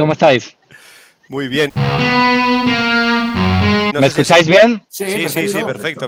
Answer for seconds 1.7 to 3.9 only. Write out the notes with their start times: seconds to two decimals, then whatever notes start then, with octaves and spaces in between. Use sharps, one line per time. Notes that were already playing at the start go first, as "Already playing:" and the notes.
1.77 C#2
1.99 B3
2.67 A#3
3.35 F#2
3.61 G#3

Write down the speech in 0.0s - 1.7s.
¿Cómo estáis? Muy bien.